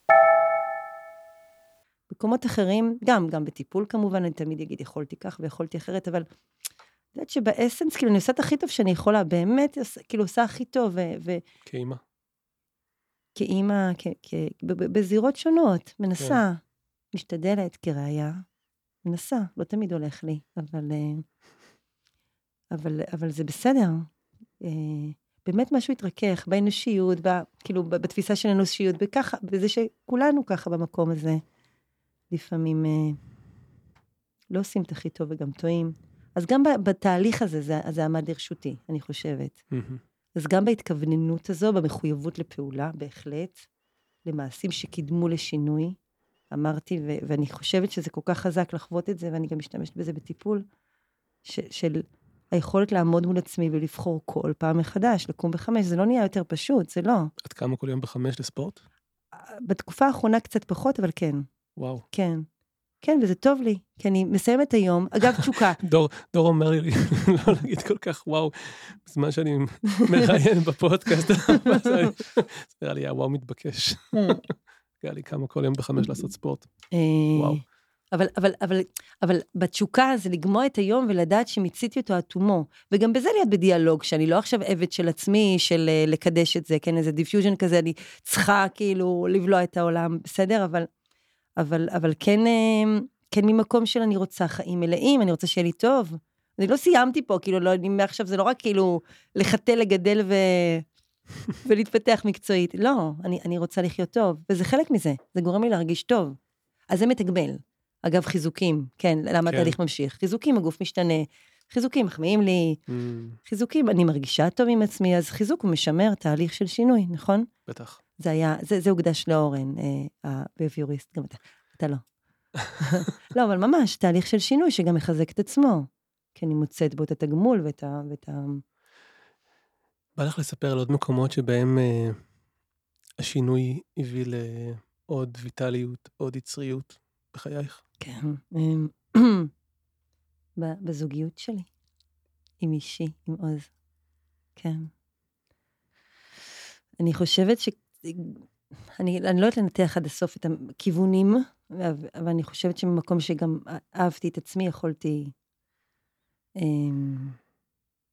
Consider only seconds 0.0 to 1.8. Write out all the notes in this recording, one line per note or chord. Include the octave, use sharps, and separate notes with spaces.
E5 G5 G#5 E6 A6 C#7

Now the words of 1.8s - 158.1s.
מקומות אחרים, גם, גם בטיפול כמובן, אני תמיד אגיד, יכולתי כך ויכולתי אחרת, אבל את יודעת שבאסנס, כאילו, אני עושה את הכי טוב שאני יכולה, באמת, כאילו, עושה הכי טוב, ו- ו- כאימא. כאימא, כ- כ- בזירות שונות, מנסה, משתדלת כראיה, מנסה, לא תמיד הולך לי, אבל, אה, אבל, אבל זה בסדר. באמת משהו התרכך באנושיות, ב, כאילו בתפיסה של אנושיות, בככה, בזה שכולנו ככה במקום הזה. לפעמים אה, לא עושים את הכי טוב וגם טועים. אז גם בתהליך הזה, זה, זה עמד לרשותי, אני חושבת. מהמם. אז גם בהתכווננות הזו, במחויבות לפעולה, בהחלט, למעשים שקידמו לשינוי, אמרתי, ו- ואני חושבת שזה כל כך חזק לחוות את זה, ואני גם משתמשת בזה בטיפול, ש- של היכולת לעמוד מול עצמי ולבחור כל פעם מחדש, לקום בחמש, זה לא נהיה יותר פשוט, זה לא. את קמה כל יום בחמש לספורט? בתקופה האחרונה קצת פחות, אבל כן, וואו. כן. כן, וזה טוב לי, כי אני מסיימת היום, אגב, תשוקה, דור, דור אומר לי לא להגיד כל כך וואו, בזמן שאני מראיין בפודקאסט, זה נראה לי היה וואו מתבקש. גלי קמה כל יום בחמש לעשות ספורט. אה, וואו. אבל, אבל, אבל, אבל בתשוקה זה לגמוע את היום ולדעת שמיציתי אותו עד תומו. וגם בזה להיות בדיאלוג, שאני לא עכשיו עבד של עצמי, של אה, לקדש את זה, כן, איזה defusion כזה, אני צריכה כאילו לבלוע את העולם, בסדר? אבל, אבל, אבל כן, אה, כן ממקום של אני רוצה חיים מלאים, אני רוצה שיהיה לי טוב. אני לא סיימתי פה, כאילו, לא, אני מעכשיו זה לא רק כאילו לחתל, לגדל ו... ולהתפתח מקצועית, לא, אני, אני רוצה לחיות טוב, וזה חלק מזה, זה גורם לי להרגיש טוב. אז זה מתגמל. אגב, חיזוקים, כן, למה כן. התהליך ממשיך? חיזוקים, הגוף משתנה, חיזוקים מחמיאים לי, אמ, חיזוקים, אני מרגישה טוב עם עצמי, אז חיזוק הוא משמר תהליך של שינוי, נכון? בטח. זה היה, זה, זה הוקדש לאורן, אה, הביוריסט, גם אתה, אתה לא. לא, אבל ממש, תהליך של שינוי שגם מחזק את עצמו. כי אני מוצאת בו את התגמול ואת ה... ואת ה... בא לך לספר על עוד מקומות שבהם אה, השינוי הביא לעוד ויטליות, עוד יצריות בחייך? כן. אמ, בזוגיות שלי, עם אישי, עם עוז. כן. אני חושבת ש... אני, אני לא יודעת לנתח עד הסוף את הכיוונים, אבל אני חושבת שממקום שגם אהבתי את עצמי, יכולתי אמ,